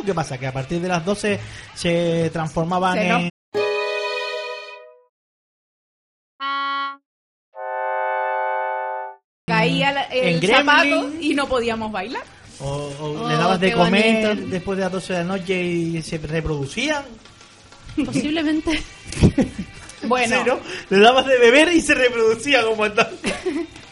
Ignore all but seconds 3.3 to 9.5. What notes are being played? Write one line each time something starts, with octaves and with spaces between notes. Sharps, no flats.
G#4 B4 D5 D#5
C#4
G4 C5 D#5 F#5 A5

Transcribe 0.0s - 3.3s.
¿Qué pasa? ¿Que a partir de las 12 se transformaban Se en.